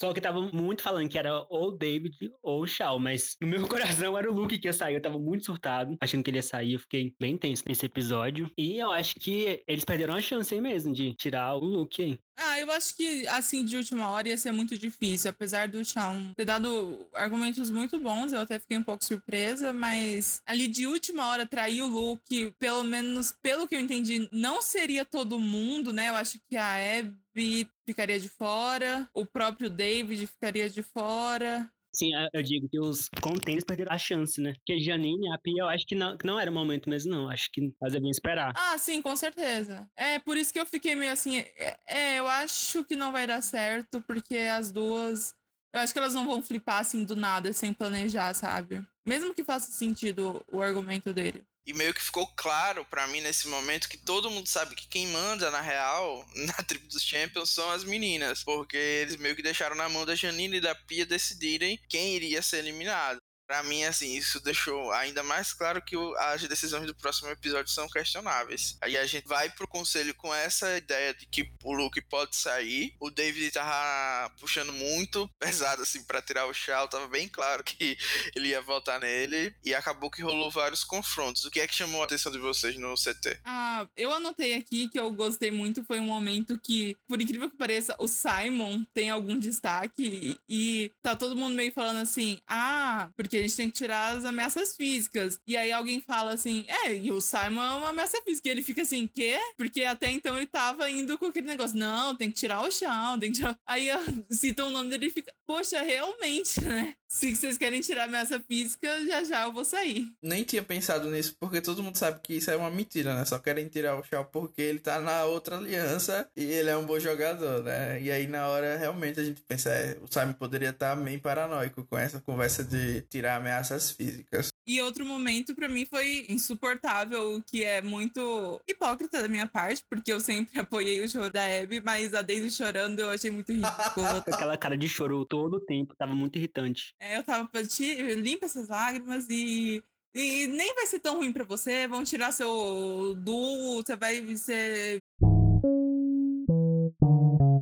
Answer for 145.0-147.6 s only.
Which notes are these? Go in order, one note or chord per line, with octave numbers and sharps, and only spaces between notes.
D1 G#2 E3
C#4
E3
D3 D#3
C#3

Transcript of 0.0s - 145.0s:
Só que tava muito falando que era ou David ou Shaw, mas no meu coração era o Luke que ia sair. Eu tava muito surtado, achando que ele ia sair. Eu fiquei bem tenso nesse episódio. E eu acho que eles perderam a chance aí mesmo de tirar o Luke aí. Ah, eu acho que, assim, de última hora ia ser muito difícil. Apesar do Shawn ter dado argumentos muito bons, eu até fiquei um pouco surpresa, mas ali de última hora trair o Luke, pelo menos pelo que eu entendi, não seria todo mundo, né? Eu acho que a Abby ficaria de fora, o próprio David ficaria de fora. Sim, eu- digo que os contenders perderam a chance, né? Porque Janine e a Pia, eu acho que não, que não era o momento mesmo, não. Acho que nós devemos esperar. Ah, sim, com certeza. É por isso que eu fiquei meio assim. É, é, eu acho que não vai dar certo, porque as duas. Eu acho que elas não vão flipar assim do nada, sem planejar, sabe? Mesmo que faça sentido o argumento dele. E meio que ficou claro pra mim nesse momento que todo mundo sabe que quem manda, na real, na tribo dos Champions são as meninas. Porque eles meio que deixaram na mão da Janine e da Pia decidirem quem iria ser eliminado. Pra mim, assim, isso deixou ainda mais claro que as decisões do próximo episódio são questionáveis. Aí a gente vai pro conselho com essa ideia de que o Luke pode sair. O David tava puxando muito pesado, assim, pra tirar o Shaw. Tava bem claro que ele ia votar nele. E acabou que rolou vários confrontos. O que é que chamou a atenção de vocês no CT? Ah, eu anotei aqui que eu gostei muito. Foi um momento que, por incrível que pareça, o Simon tem algum destaque e, e tá todo mundo meio falando assim: ah, porque a gente tem que tirar as ameaças físicas. E aí alguém fala assim: é, e o Simon é uma ameaça física. E ele fica assim: quê? Porque até então ele tava indo com aquele negócio: não, tem que tirar o chão, tem que tirar. Aí citam o nome dele e fica: poxa, realmente, né? Se vocês querem tirar ameaça física, já já eu vou sair. Nem tinha pensado nisso, porque todo mundo sabe que isso é uma mentira, né? Só querem tirar o Shaw porque ele tá na outra aliança e ele é um bom jogador, né? E aí na hora realmente a gente pensa, é, o Simon poderia estar meio paranoico com essa conversa de tirar ameaças físicas. E outro momento pra mim foi insuportável, o que é muito hipócrita da minha parte, porque eu sempre apoiei o choro da Abby, mas a Daisy chorando eu achei muito ridículo. Com aquela cara de choro todo o tempo, tava muito irritante. É, eu tava pra ti, limpa essas lágrimas e. E nem vai ser tão ruim pra você, vão tirar seu duo, você vai ser